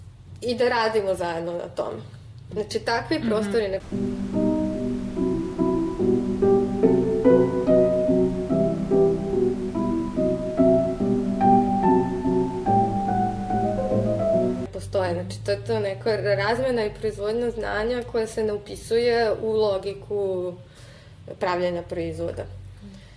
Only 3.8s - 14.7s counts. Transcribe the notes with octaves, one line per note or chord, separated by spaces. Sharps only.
B2 G3
B2 G3 D#4
B2 G3
C3 F#3 E4
C3 F#3 E4
B2 G3 F#4
B2 G3 G4
C3 F#3 A4
C3 F#3 B4
C3 F#3 D#5
C3 F#3
C3 E3 G3 E5
C3 E3 G3 G4
B2 G3 F#4
B2 G3 E4
C3 F#3 D#5
C3 F#3 E5
B2 G3
B2 G3 G5
C3 F#3 A5
C3 F#3
A2 G3 G5
A2 G3 F#5
A2 G3 F#5
D#5
C5
A2 G3 C5
D#5
E5
B2 F#3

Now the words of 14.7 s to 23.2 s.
ne postoje. Znači, to je to neka razmena i proizvodna znanja koja se ne upisuje u logiku pravljanja proizvoda.